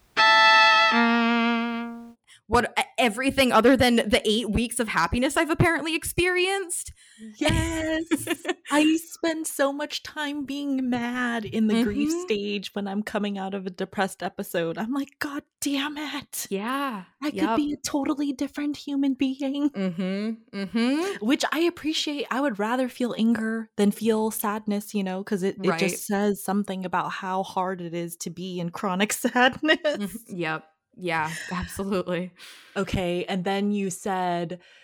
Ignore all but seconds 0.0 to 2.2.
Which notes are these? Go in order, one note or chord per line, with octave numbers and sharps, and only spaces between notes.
E5 A5
A#3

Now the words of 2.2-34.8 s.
what everything other than the 8 weeks of happiness I've apparently experienced. Yes. I spend so much time being mad in the mm-hmm. grief stage when I'm coming out of a depressed episode. I'm like, God damn it. Yeah. I yep. could be a totally different human being. Mm-hmm. Mm-hmm. Which I appreciate. I would rather feel anger than feel sadness, you know, because it, it right. just says something about how hard it is to be in chronic sadness. Mm-hmm. Yep. Yeah, absolutely. okay. And then you said,